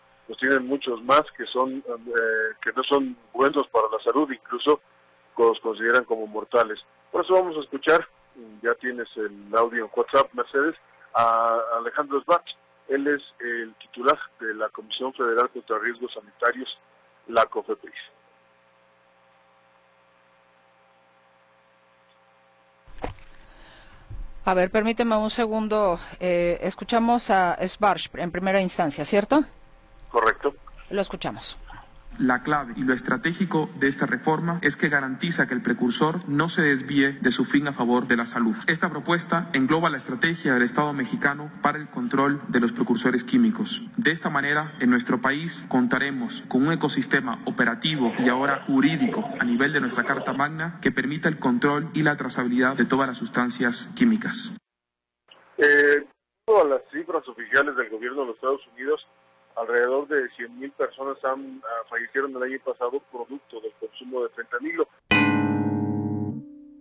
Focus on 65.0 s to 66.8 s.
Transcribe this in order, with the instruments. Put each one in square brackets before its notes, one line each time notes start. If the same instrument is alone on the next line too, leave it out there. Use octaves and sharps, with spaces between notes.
[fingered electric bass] G#2 [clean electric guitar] C#3 A3 A#3 [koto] C4 D4 [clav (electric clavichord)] B4